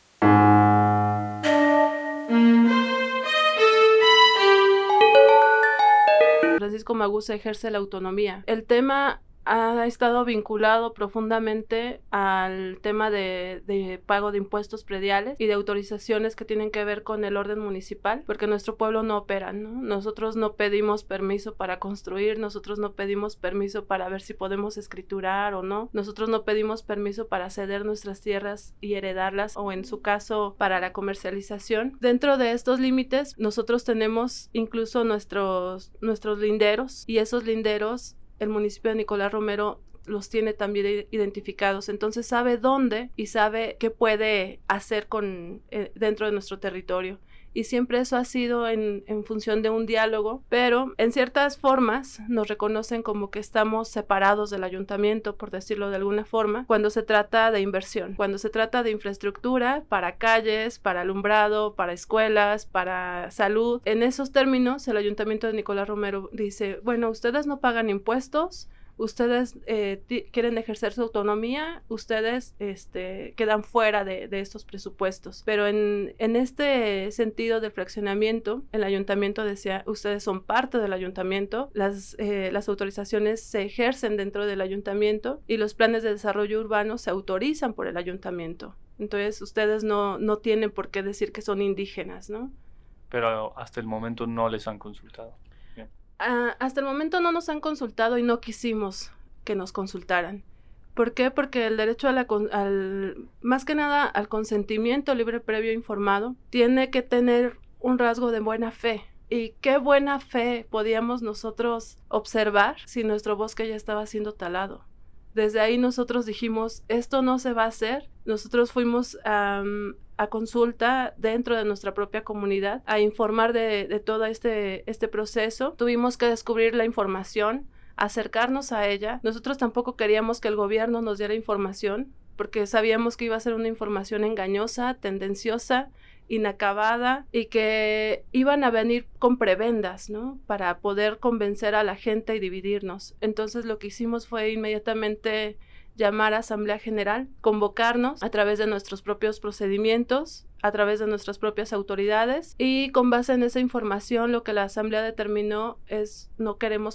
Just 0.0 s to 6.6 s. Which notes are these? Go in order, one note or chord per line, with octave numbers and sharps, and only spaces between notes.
G#2
D4 D#5
A#3
C5
D#5
A4
B5
G4
G#5
A4
C#5
A5
F#6
A6
G#5
D#5
A#4
E4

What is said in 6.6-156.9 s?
Francisco Magú se ejerce la autonomía. El tema ha estado vinculado profundamente al tema de, pago de impuestos prediales y de autorizaciones que tienen que ver con el orden municipal, porque nuestro pueblo no opera, ¿no? Nosotros no pedimos permiso para construir, nosotros no pedimos permiso para ver si podemos escriturar o no, nosotros no pedimos permiso para ceder nuestras tierras y heredarlas o en su caso para la comercialización. Dentro de estos límites, nosotros tenemos incluso nuestros, nuestros linderos y esos linderos el municipio de Nicolás Romero los tiene también identificados, entonces sabe dónde y sabe qué puede hacer con eh, dentro de nuestro territorio y siempre eso ha sido en, función de un diálogo, pero en ciertas formas nos reconocen como que estamos separados del ayuntamiento, por decirlo de alguna forma, cuando se trata de inversión, cuando se trata de infraestructura para calles, para alumbrado, para escuelas, para salud. En esos términos, el ayuntamiento de Nicolás Romero dice, bueno, ustedes no pagan impuestos, ustedes eh, quieren ejercer su autonomía, ustedes este, quedan fuera de, estos presupuestos. Pero en, este sentido del fraccionamiento, el ayuntamiento decía, ustedes son parte del ayuntamiento, las, eh, las autorizaciones se ejercen dentro del ayuntamiento y los planes de desarrollo urbano se autorizan por el ayuntamiento. Entonces, ustedes no, no tienen por qué decir que son indígenas, ¿no? Pero hasta el momento no les han consultado. Ah, hasta el momento no nos han consultado y no quisimos que nos consultaran. ¿Por qué? Porque el derecho a la, al, más que nada al consentimiento libre previo informado tiene que tener un rasgo de buena fe. ¿Y qué buena fe podíamos nosotros observar si nuestro bosque ya estaba siendo talado? Desde ahí nosotros dijimos, esto no se va a hacer. Nosotros fuimos a consulta dentro de nuestra propia comunidad, a informar de, de todo este, este proceso. Tuvimos que descubrir la información, acercarnos a ella. Nosotros tampoco queríamos que el gobierno nos diera información porque sabíamos que iba a ser una información engañosa, tendenciosa, inacabada y que iban a venir con prebendas, ¿no? Para poder convencer a la gente y dividirnos. Entonces lo que hicimos fue inmediatamente llamar a Asamblea General, convocarnos a través de nuestros propios procedimientos, a través de nuestras propias autoridades y con base en esa información lo que la Asamblea determinó es no queremos